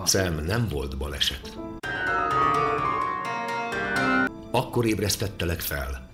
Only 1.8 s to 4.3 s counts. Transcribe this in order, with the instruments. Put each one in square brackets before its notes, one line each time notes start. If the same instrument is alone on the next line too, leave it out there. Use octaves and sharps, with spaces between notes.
[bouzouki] F#3 [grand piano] G6
[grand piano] F#6
[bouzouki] A#3 [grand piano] E6
[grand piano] D#6
[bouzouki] D3 [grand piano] D#6
[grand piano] C#6
D6
[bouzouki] D3 [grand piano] C#6
[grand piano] D6
[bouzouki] F#3 [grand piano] C#6
[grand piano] C6
C#6
[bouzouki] F#3
A#3
A#3
[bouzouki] G3 [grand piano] G6
[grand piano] F#6
[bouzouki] C4 [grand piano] F6
[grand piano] F#6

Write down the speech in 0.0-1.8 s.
Szem, nem volt baleset.